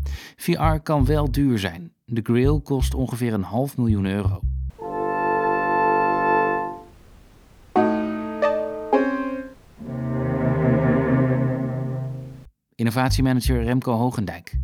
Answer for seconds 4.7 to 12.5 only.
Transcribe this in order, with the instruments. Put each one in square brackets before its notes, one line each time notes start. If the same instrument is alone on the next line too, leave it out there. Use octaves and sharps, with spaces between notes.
[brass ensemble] G1 F4 A4 A5
[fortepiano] A2 A3 D#4 [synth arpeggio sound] F#4
[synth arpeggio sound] D5 D#5 A5
[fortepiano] C4 C#4 C5 [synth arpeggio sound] G#4
[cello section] D#2 C3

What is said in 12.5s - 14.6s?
Innovatiemanager Remco Hogendijk.